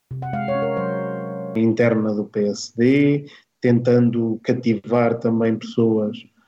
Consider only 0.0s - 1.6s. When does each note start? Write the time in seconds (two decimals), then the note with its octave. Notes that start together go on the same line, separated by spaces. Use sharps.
0.11 C3
0.22 F#5
0.33 G#3 F5
0.48 C#5
0.55 C#4
0.62 A#4
0.77 F#3 C5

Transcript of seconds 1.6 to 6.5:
interna do PSD, tentando cativar também pessoas